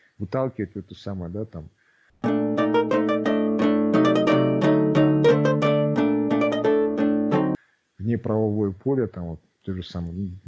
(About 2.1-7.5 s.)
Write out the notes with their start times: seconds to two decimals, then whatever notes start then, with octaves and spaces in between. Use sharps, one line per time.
2.24 A#2 A3 D4
2.57 A#2 A3 D#4 D5
2.74 A#4
2.91 A#2 A3 D#4 C5
3.09 D5
3.26 A2 A3 D4 D#5
3.59 A2 A3 D4
3.94 C3 F#3 A3 D#4
4.05 D5
4.15 D#5
4.27 C3 F#3 A3 D#4 D5
4.61 D3 F#3 A3 D#4
4.95 D3 F#3 A3 D#4
5.24 A#4
5.28 D3 A3 D4 C5
5.45 C5
5.62 D3 A3 D4 D5
5.96 A#2 A3 D4
6.30 A#2 A3 D4
6.41 D5
6.52 D#5
6.64 A2 A3 D4 A4
6.98 A2 A3 D4
7.31 D3 F#3 C4 D#4 A4